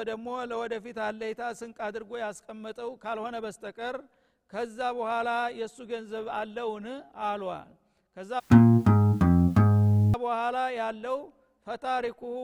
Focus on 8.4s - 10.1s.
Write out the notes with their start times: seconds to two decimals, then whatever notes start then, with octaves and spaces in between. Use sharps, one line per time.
8.52 A#2
8.86 G#2
9.21 F2
9.56 G#2